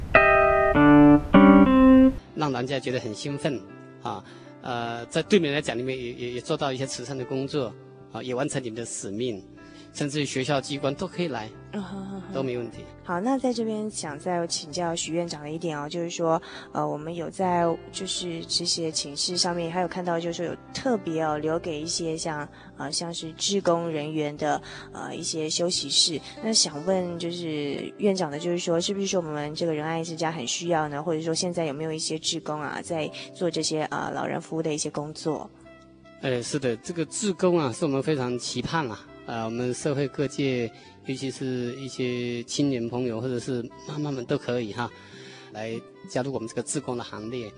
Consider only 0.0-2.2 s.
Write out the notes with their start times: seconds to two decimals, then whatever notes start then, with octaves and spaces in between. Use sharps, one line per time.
0.15 G4 D#5 E5
0.75 D3 D4
1.34 G3 C#4 D4
1.66 C4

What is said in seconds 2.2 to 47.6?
让人家觉得很兴奋啊。呃，在对面来讲，你们也也也做到一些慈善的工作啊，也完成你们的使命。甚至于学校机关都可以来，都没问题。好，那在这边想再请教许院长的一点哦，就是说，呃，我们有在就是这些寝室上面，还有看到就是说有特别哦留给一些像呃像是志工人员的呃一些休息室。那想问就是院长的，就是说是不是说我们这个仁爱之家很需要呢？或者说现在有没有一些志工啊在做这些啊、呃、老人服务的一些工作？哎，是的，这个志工啊是我们非常期盼啊。啊，我们社会各界，尤其是一些青年朋友或者是妈妈们都可以哈，来加入我们这个自工的行列。